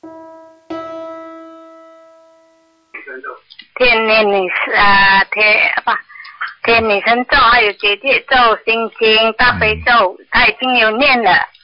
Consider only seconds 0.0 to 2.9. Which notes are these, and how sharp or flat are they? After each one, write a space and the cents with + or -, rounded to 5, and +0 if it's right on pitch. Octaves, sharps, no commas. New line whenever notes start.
E4 -30
E4 -20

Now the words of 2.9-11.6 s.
天念女士啊天不天女神咒，还有姐姐咒、心经、大悲咒，他已经有念了。